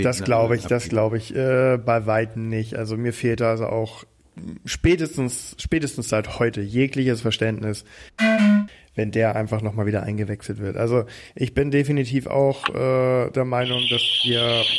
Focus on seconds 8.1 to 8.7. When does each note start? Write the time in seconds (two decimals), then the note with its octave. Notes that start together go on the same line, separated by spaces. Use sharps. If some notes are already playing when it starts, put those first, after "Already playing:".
8.19 A3
8.38 G#3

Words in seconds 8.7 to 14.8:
wenn der einfach nochmal wieder eingewechselt wird. Also ich bin definitiv auch äh, der Meinung, dass wir